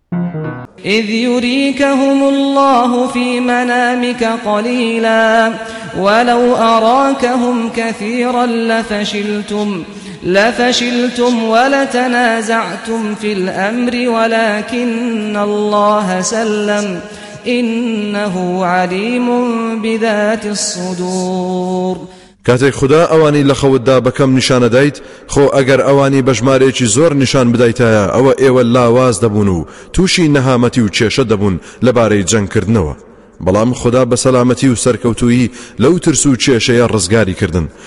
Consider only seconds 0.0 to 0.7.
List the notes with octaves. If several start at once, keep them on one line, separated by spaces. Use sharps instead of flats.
C#2 F3
D#3
B2